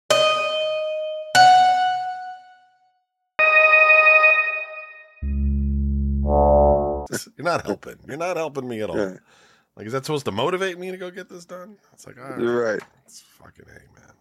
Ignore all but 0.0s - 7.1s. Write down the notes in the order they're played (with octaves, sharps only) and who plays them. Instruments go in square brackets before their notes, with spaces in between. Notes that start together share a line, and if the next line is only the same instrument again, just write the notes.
[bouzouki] D#5
F#5
[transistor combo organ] D#5
[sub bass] C#2
[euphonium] D2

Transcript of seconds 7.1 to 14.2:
you're not helping. You're not helping me at all. Yeah. Like, is that supposed to motivate me to go get this done? It's like, all right, You're right. it's fucking a man.